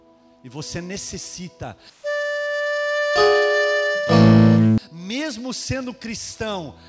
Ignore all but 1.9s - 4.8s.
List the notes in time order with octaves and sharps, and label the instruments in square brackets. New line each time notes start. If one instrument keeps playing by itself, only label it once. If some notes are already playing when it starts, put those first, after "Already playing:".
[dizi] D5
[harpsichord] F4 G#4 F#5
[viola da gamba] A2 [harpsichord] E3 A#3 C#4